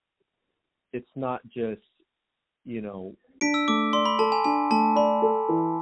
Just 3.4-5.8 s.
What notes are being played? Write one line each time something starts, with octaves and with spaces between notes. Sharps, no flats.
D4 B6 D7
E6
A3 D6
D5 C6
B5
A4 A5
G#5
D4 G#5
A3 A5
D5 B5
A4
E3